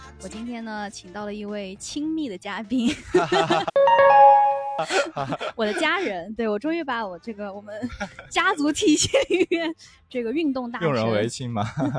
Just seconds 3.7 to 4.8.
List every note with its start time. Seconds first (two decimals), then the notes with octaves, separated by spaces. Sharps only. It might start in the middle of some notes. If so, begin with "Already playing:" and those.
3.76 C#5
3.87 A#5
3.99 C#5
4.10 G#5